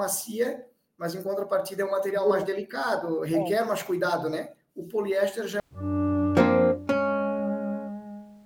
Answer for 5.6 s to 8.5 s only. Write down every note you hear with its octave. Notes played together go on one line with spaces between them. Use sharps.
F#2 D4
F3 A#3 C4
G#3 C#4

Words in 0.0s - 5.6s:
macia, mas em contrapartida é um material mais delicado, requer é. mais cuidado, né? O poliéster já